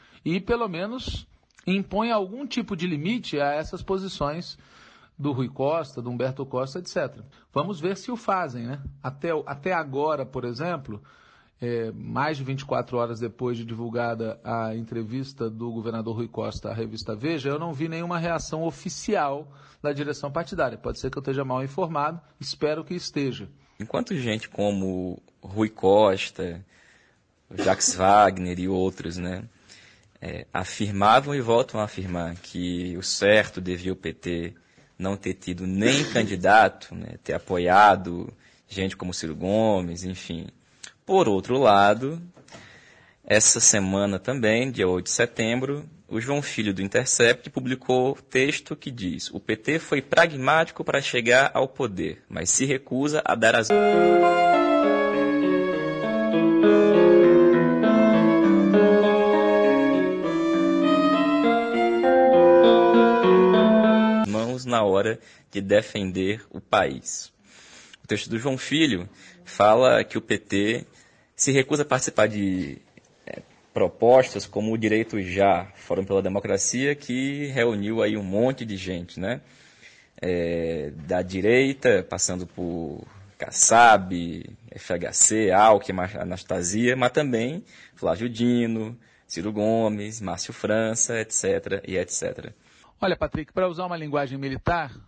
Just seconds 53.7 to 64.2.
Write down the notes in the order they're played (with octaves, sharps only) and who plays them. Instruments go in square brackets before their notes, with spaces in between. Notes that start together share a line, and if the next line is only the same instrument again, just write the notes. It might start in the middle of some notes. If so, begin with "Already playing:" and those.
Already playing: [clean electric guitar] G#3 [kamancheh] F5
[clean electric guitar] F3
[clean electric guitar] F4 [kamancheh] F5
[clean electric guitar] D4 [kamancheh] E5
[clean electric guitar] G#3 [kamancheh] C#5
[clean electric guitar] D3 [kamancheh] C#5
[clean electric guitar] F#3
D#3
A3
E3
[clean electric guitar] G#3 [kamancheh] D5
[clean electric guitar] F3 [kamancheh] C#5
[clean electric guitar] E2 [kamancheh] C5
[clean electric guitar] E2 [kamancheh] B4
[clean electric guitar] A3 [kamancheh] C5
[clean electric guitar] E3 [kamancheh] C#5
[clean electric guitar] G2 [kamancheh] D5
[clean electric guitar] G#3 [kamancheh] C#5
[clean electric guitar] G#3
D#4
C#3
F#3
[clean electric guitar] E3 [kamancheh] D5
[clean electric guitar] F#2
[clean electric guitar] D3 [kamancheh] D#5
[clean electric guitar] D3 [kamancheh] E5
[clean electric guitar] A#3 [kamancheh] F5
[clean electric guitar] A#2 [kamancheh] F5
[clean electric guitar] C4
[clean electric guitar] F3 [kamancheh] B4
[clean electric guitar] A#3
A#3
F#3
A3
[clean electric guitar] A3 [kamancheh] A4